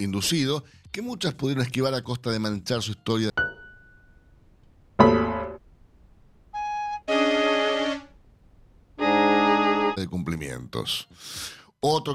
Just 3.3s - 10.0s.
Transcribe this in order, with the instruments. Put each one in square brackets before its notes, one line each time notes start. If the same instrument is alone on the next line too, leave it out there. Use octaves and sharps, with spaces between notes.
[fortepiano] F#6
G#1 D#2 A3 B5
[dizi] G#5
[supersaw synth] C#4 D4 [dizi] G#4 [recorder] D#5
[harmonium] G#2 D4 A#5 [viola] G#4